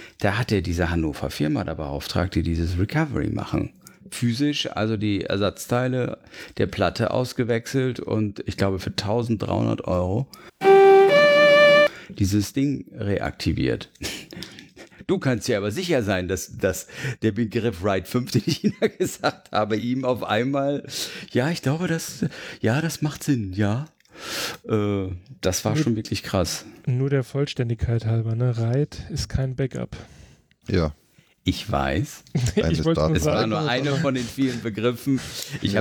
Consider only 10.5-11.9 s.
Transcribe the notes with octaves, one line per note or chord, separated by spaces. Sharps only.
G4
D5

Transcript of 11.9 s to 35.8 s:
dieses Ding reaktiviert. Du kannst ja aber sicher sein, dass, dass der Begriff Ride 5, den ich Ihnen gesagt habe, ihm auf einmal, ja, ich glaube, das, ja, das macht Sinn, ja. Äh, das war schon wirklich krass. Nur der Vollständigkeit halber, ne? Ride ist kein Backup. Ja. Ich weiß. Ich wollte nur Es war sagen, nur einer von den vielen Begriffen. Ich Ja.